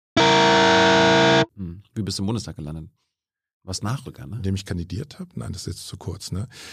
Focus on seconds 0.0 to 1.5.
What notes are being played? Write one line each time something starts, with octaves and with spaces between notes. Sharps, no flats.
E4 A#4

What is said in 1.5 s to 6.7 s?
Mhm. Wie bist du im Bundestag gelandet? Was Nachrücker, ne? Indem ich kandidiert habe? Nein, das ist jetzt zu kurz, ne?